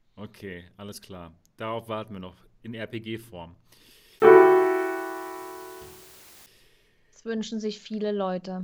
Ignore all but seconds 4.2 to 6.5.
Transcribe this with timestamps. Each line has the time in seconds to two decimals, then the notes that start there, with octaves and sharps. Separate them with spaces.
4.22 E4 F#4 G4 A4